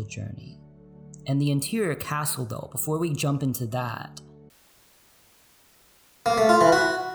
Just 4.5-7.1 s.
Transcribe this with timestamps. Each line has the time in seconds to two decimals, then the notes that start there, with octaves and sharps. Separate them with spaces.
6.26 A#3
6.38 A3
6.49 F4
6.61 E3
6.72 F#4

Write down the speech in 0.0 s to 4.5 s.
journey. And the Interior Castle, though, before we jump into that,